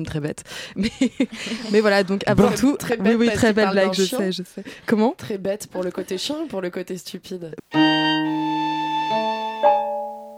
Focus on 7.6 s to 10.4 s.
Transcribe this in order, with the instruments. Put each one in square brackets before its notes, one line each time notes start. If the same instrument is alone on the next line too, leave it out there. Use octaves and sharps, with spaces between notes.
[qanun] D#3 [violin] A#5 G6
[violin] A5
[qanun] A3
[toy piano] D5 G#5 A#5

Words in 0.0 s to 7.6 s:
très bête. Mais, mais voilà, donc avant Très- tout, très oui, bête oui, parce très belle blague, je chien. sais, je sais. Comment? Très bête pour le côté chien ou pour le côté stupide?